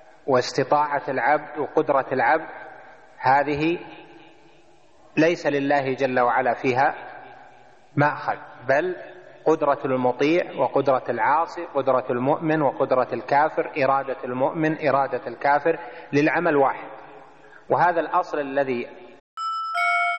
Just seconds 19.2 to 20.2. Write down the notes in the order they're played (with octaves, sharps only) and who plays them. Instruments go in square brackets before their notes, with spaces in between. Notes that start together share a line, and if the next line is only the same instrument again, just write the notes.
[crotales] E6
[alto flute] F5 [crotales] F6 C#7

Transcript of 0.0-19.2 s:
واستطاعة العبد وقدرة العبد هذه ليس لله جل وعلا فيها مأخذ بل قدرة المطيع وقدرة العاصي قدرة المؤمن وقدرة الكافر إرادة المؤمن إرادة الكافر للعمل واحد. وهذا الأصل الذي